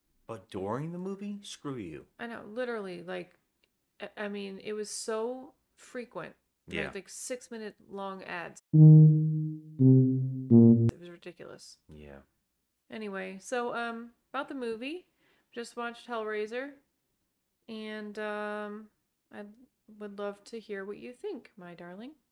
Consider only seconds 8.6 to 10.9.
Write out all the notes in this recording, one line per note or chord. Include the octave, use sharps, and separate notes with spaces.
D#3
C3
A#2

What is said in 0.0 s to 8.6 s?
But during the movie, screw you. I know, literally, like, I- mean, it was so frequent. They Yeah. like six minute long ads.